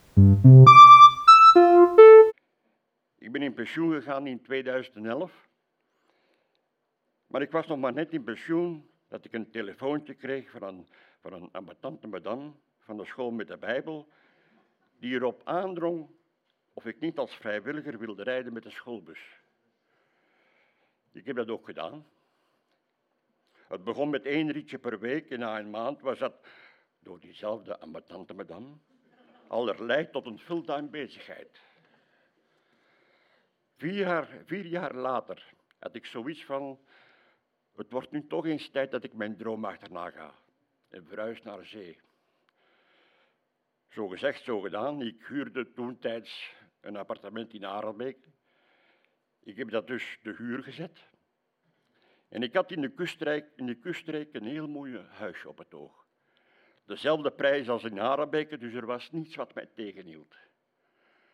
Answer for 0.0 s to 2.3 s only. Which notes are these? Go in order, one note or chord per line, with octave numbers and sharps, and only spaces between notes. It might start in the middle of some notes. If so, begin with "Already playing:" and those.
G2
C3
D6
E6
F4
A4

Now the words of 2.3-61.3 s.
Ik ben in pensioen gegaan in 2011. Maar ik was nog maar net in pensioen dat ik een telefoontje kreeg van een, van een madame van de school met de Bijbel, die erop aandrong of ik niet als vrijwilliger wilde rijden met de schoolbus. Ik heb dat ook gedaan. Het begon met één ritje per week en na een maand was dat door diezelfde ambetante madame allerlei tot een fulltime bezigheid. Vier vier jaar later had ik zoiets van, het wordt nu toch eens tijd dat ik mijn droom achterna ga en verhuis naar zee. Zo gezegd, zo gedaan. Ik huurde toen tijds een appartement in Arelbeek. Ik heb dat dus de huur gezet. En ik had in de kuststreek, in de kuststreek een heel mooi huisje op het oog. Dezelfde prijs als in Arelbeek, dus er was niets wat mij tegenhield.